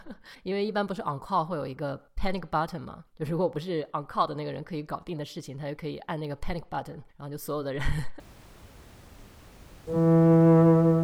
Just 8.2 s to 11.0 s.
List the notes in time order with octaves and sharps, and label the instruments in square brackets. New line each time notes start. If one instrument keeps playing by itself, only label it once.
[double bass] E3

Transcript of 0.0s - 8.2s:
因为一般不是 on call 会有一个 panic button 嘛，就是如果不是 on call 的那个人可以搞定的事情，他就可以按那个 panic button，然后就所有的人，